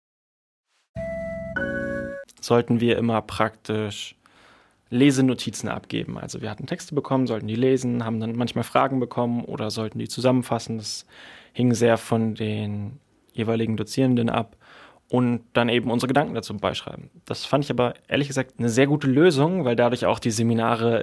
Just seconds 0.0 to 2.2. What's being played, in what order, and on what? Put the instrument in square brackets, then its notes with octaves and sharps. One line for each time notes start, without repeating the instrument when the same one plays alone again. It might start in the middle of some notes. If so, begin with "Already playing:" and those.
[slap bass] F1 C2 [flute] E5
[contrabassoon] A#1 [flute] C#5 [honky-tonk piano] F#6